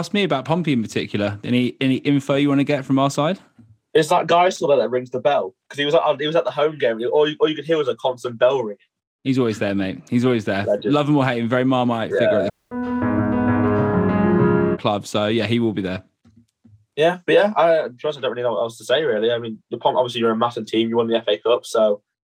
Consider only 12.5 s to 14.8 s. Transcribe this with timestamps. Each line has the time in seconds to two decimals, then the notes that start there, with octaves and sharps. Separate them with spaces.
12.71 B3
12.87 B3
13.02 G#2
13.18 G#2
13.32 B3
13.48 G#2
13.64 G#3
13.78 C#3
13.94 F#2
14.09 G#3
14.24 F3
14.39 C#3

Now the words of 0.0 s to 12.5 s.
ask me about Pompey in particular? Any any info you want to get from our side? It's that guy still there that rings the bell? Because he was at, he was at the home game. All you, all you could hear was a constant bell ringing. He's always there, mate. He's always there. Legend. Love him or hate him, very marmite yeah. figure at the